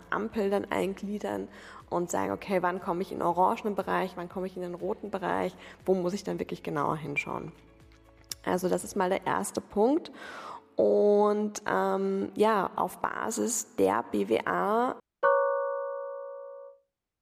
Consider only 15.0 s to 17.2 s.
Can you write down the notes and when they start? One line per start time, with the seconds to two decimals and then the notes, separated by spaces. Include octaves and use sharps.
15.23 B4 C#5 A#5 C#6 D6 F#6